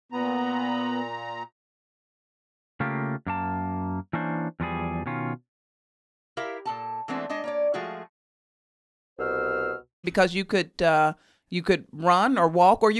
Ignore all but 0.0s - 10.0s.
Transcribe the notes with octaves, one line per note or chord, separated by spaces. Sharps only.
A#2 B3 A#5
C#3 A3 A#3 F4 G4
F#2 A#3 A5
E3 A#3 C#4 D4 C5
E2 F3 G3 G#4
B2 D#3 C#4 F4
E4 G4 A#4 E5 F5
A#2 A4 A5
E3 G#3 A3 B3 C4 D4
G#3 D4 D#5
A#3 C#5 D5
F3 G#3 A3 F4 F#4 G#4
C2 B2 C5 E6 F6